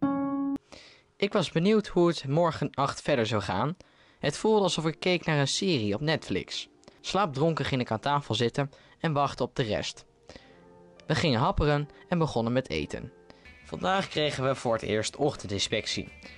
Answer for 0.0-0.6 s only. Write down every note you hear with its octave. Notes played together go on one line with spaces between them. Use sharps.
C#4